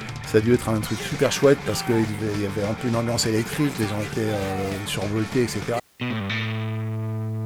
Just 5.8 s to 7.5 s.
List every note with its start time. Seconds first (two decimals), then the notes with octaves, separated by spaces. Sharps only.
6.01 B2
6.11 A2
6.20 G2
6.29 A2